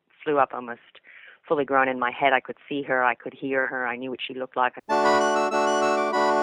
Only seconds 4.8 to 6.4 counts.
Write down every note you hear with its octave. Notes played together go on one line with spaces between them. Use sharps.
A3 D4 F#4 A5
B5
F#6
E6
A3 D4 F#4 E6
F#6
E6
D6
A3 D4 F#4 B5